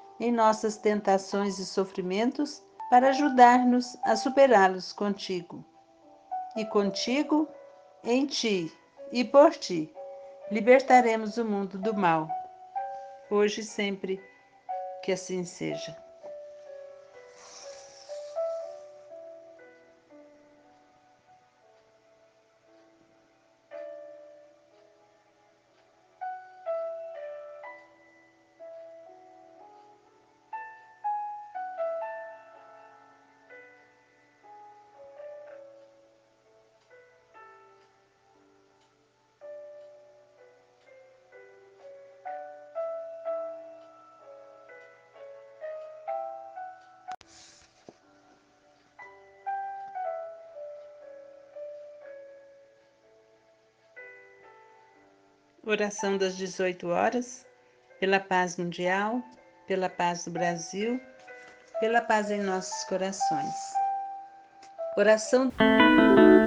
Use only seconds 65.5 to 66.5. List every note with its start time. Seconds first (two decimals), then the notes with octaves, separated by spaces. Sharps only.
65.60 A3 C4
65.79 B3 D#4 B4
65.98 A3 C4 E4
66.10 G4
66.17 A3 D#4 F#4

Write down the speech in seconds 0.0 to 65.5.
em nossas tentações e sofrimentos para ajudar-nos a superá-los contigo. E contigo, em ti e por ti, libertaremos o mundo do mal. Hoje e sempre, que assim seja. Oração das 18 horas, pela paz mundial, pela paz do Brasil, pela paz em nossos corações. Oração